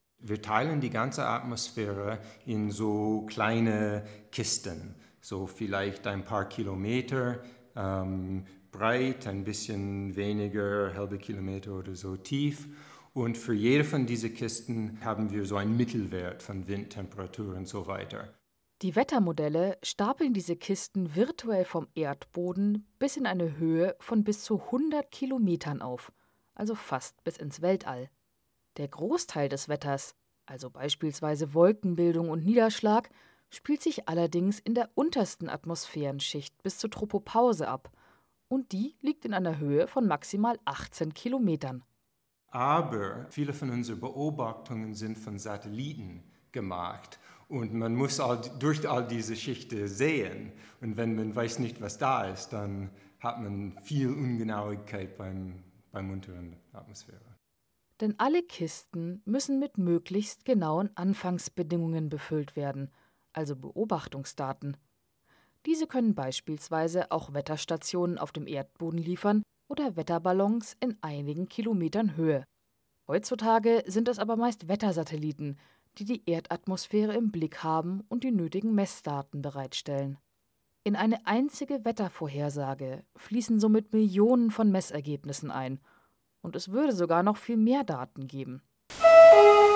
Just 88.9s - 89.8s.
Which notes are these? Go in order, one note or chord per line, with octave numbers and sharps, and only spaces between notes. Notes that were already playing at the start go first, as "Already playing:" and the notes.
E5
G#4